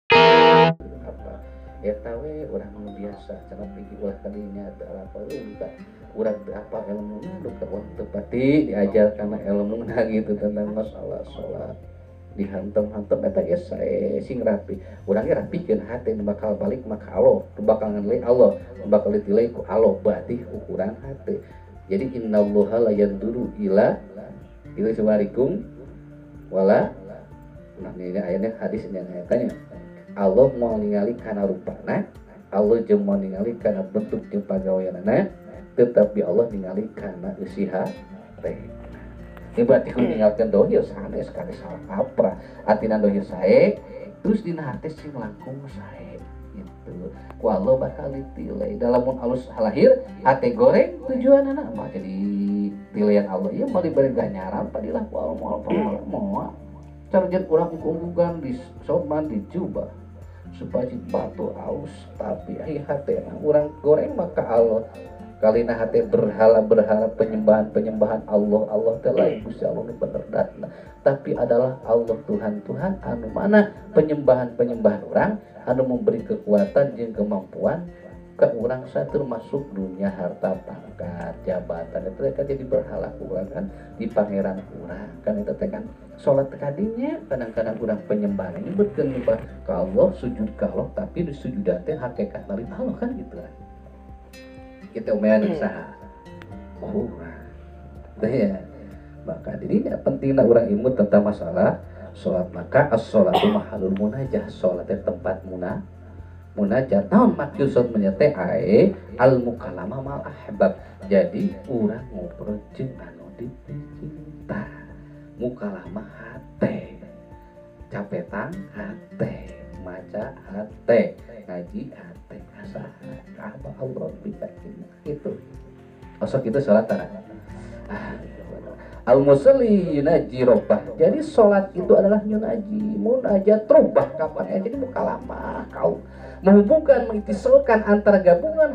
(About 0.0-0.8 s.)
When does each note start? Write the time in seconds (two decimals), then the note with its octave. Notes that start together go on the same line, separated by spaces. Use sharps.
0.12 E3 G#4 A#4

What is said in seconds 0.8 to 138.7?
apa? Ya tahu orang biasa cara pikir ulah kalinya ada apa lu buka orang apa ilmunya duka waktu pati diajar karena ilmu nah gitu tentang masalah sholat. Dihantam-hantam eta geus saya sing rapi. Urangnya rapikeun hati bakal balik maka Allah bakal nganlai Allah bakal ditilai ku Allah berarti ukuran hati. Jadi innallaha la yanduru ila itu subharikum wala. Nah ini ayatnya hadis yang ayatnya Allah mau ningali karena rupana Allah jeung mau ningali karena bentuk jeung pagaweanana tetapi Allah ningali karena usiha teh. Ini berarti kun ninggalkan dohir sanes sekali salah kaprah artinya dohir saya terus dina hati sing langkung saya gitu bakal ditilai dalam alus halahir ate goreng tujuan anak. Mah jadi pilihan Allah iya mau diberi ganyaran padilah ku Allah mau apa mau carjan kurang kukukan di soban dicoba supaya batu aus tapi ayah hati orang goreng maka Allah kali nah hati berhala berhala penyembahan penyembahan Allah. Allah telah ibu Allah bener datna tapi adalah Allah Tuhan Tuhan anu mana? Penyembahan penyembahan orang anu memberi kekuatan dan kemampuan ke orang saya termasuk dunia harta pangkat jabatan. Itu kan jadi berhala kurang kan di pangeran kurang kan itu kan sholat kadinya. Kadang-kadang kurang penyembah ini betul nyembah ke Allah sujud ke Allah tapi di sujud teh hakikat dari Allah kan gitu kan kita umayan usaha. Kurang ya maka jadi pentingnya orang ilmu tentang masalah sholat. Maka as sholatu mahalul munajah. Sholat tempat munah munajat naon maksud menyete ae al mukalama mal ahbab. Jadi urang ngobrol jeung anu dicinta mukalama hate. Capetan hate maca hate ngaji hate asa kaaba Allah bisa itu. Osok salat ah al musalli yunaji robbah jadi sholat itu adalah yunaji munajat robah kapan ya jadi mukalamah kau. Menghubungkan mengitisalkan antara gabungan